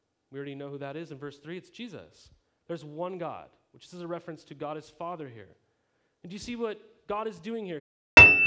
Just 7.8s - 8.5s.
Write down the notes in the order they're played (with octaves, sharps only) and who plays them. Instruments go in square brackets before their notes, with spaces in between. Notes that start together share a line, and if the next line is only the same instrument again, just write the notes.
[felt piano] E7